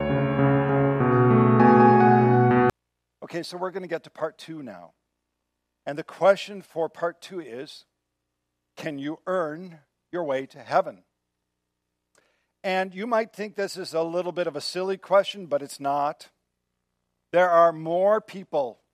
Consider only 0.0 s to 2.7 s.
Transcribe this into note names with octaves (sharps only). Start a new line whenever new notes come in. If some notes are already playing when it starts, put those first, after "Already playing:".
Already playing: D2 C#5
C#3
C#3
C#3
B2
A3
B2 G#5
G#5
B2
F#5
B2
B2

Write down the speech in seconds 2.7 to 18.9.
Okay, so we're going to get to part two now. And the question for part two is can you earn your way to heaven? And you might think this is a little bit of a silly question, but it's not. There are more people